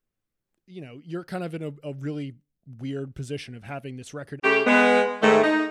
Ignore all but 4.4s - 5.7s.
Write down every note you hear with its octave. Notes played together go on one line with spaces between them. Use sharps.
C#3 A3 G4
G#3 B3
G#2 D#3 A3
D#4